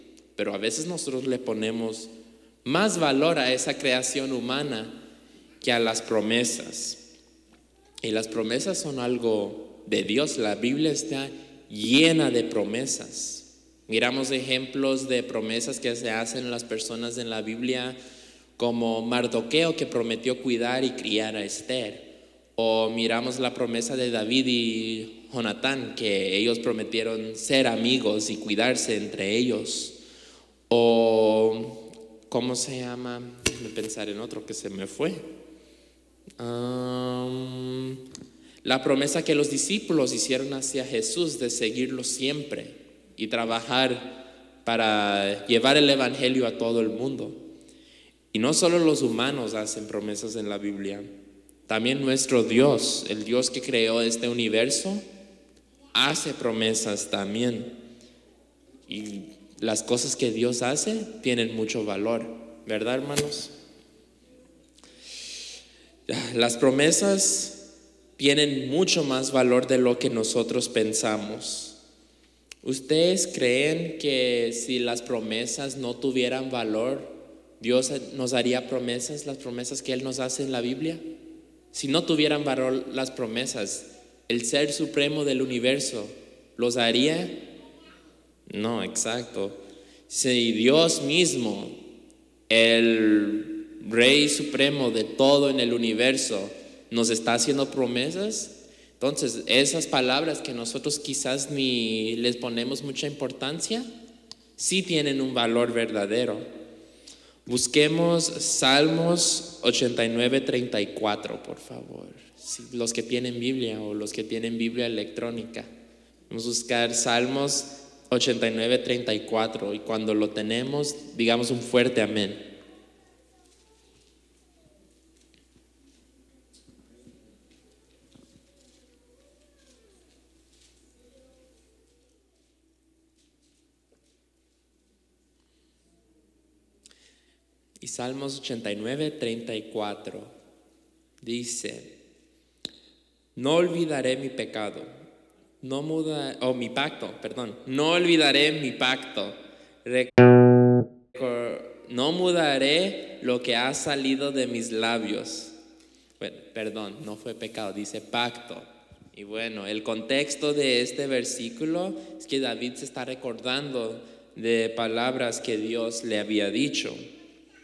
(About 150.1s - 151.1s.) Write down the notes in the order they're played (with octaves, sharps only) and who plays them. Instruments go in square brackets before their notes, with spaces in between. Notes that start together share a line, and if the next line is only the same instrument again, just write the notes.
[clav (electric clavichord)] B2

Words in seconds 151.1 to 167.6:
no mudaré lo que ha salido de mis labios. Bueno, perdón, no fue pecado, dice pacto. Y bueno, el contexto de este versículo es que David se está recordando de palabras que Dios le había dicho.